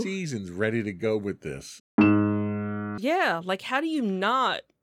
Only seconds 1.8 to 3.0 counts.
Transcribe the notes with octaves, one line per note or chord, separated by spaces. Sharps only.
G#2 E7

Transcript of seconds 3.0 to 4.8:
Yeah. Like, how do you not